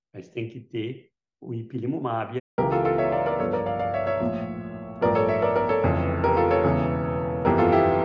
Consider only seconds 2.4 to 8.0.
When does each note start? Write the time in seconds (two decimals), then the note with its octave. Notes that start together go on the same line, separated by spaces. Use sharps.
2.58 C#2 C#3 E3 G4 A#4
2.72 F4 A4
2.85 F4 A4
2.98 C#5 E5
3.12 D5 F5
3.26 A#4 D5
3.39 G1 G2 F3 A4 C#5
3.53 A#4 D5
3.66 D5 F5
3.79 D5 F5
3.94 C#5 E5
4.07 C#5 E5
4.20 A#1 A2 F3
5.01 A1 G2 F3 A#4 D5
5.15 A4 C#5
5.28 C#5 E5
5.42 A#4 D5
5.56 A#4 D5
5.69 A4 C#5
5.83 F1 F2 C#3 E3
6.24 G4 A#4
6.37 F4 A4
6.51 A4 C#5
6.64 E1 E2 C#3 E3
7.45 G1 F2 E3 G4 A#4
7.58 F4 A4
7.68 A4
7.72 E4 G4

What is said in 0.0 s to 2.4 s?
mas tem que ter o ipilimumab